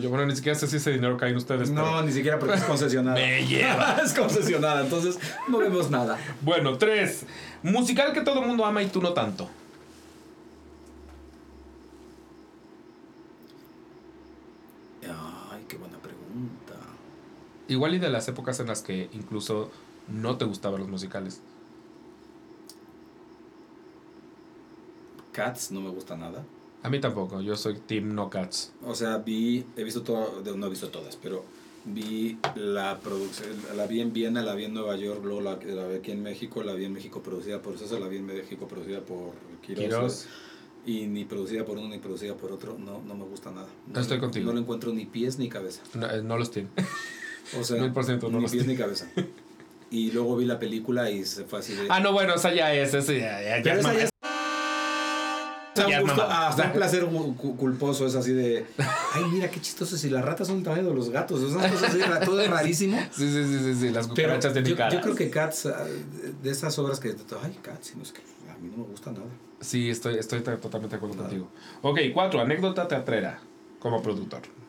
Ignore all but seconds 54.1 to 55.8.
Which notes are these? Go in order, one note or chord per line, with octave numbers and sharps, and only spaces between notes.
C4 D4 D#4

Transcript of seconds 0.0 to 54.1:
yo. Bueno, ni siquiera sé si ese dinero cae en ustedes. No, pero- ni siquiera porque es concesionada. Me lleva. es concesionada, entonces no vemos nada. Bueno, tres. Musical que todo el mundo ama y tú no tanto. Ay, qué buena pregunta. Igual y de las épocas en las que incluso no te gustaban los musicales. Cats no me gusta nada. A mí tampoco, yo soy Team No Cats. O sea, vi, he visto todo, no he visto todas, pero vi la producción, la vi en Viena, la vi en Nueva York, luego la, la vi aquí en México, la vi en México producida por César, la vi en México producida por Quiroz, Quiroz. y ni producida por uno ni producida por otro, no, no me gusta nada. No, Estoy contigo. No le encuentro ni pies ni cabeza. No, eh, no los tiene. O sea, Mil por ciento no ni pies ni cabeza. Y luego vi la película y se fue así de... Ah, no, bueno, esa ya es, eso ya, ya, ya Pero es esa ya es